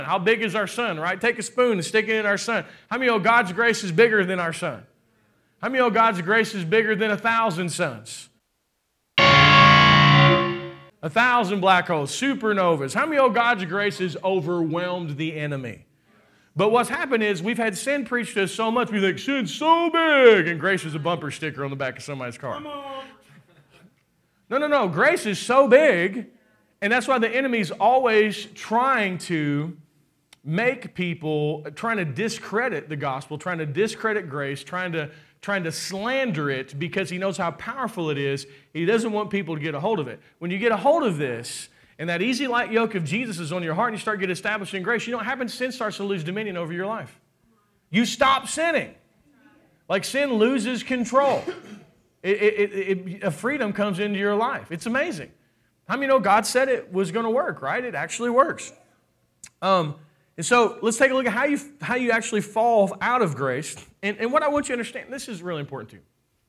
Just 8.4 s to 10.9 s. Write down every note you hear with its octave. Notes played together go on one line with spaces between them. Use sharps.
F4 C#5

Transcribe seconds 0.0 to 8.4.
How big is our sun, right? Take a spoon and stick it in our sun. How many know God's grace is bigger than our sun? How many know God's grace is bigger than a thousand suns?